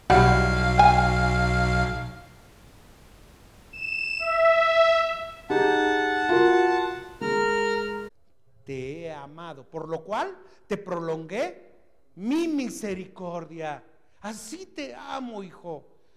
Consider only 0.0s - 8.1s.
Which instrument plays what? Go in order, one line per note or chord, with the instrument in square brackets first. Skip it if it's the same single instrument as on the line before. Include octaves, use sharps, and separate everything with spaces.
[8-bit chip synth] B1 F5 [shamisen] G3 E4 F#5
[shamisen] G5 G#5
[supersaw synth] E7
E5
[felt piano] D#4 G4 G#4 [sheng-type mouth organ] F#5 A5
[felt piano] F4 F#4 A#4
[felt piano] G#3 [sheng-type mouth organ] A#4 F6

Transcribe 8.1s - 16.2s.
te he amado, por lo cual te prolongué mi misericordia. Así te amo, hijo.